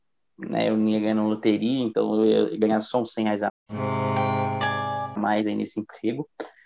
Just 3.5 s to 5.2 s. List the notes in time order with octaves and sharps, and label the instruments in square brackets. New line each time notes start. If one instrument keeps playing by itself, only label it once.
[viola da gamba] G#2 C3
[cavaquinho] G5
D5 G#5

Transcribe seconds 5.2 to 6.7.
mais aí nesse emprego.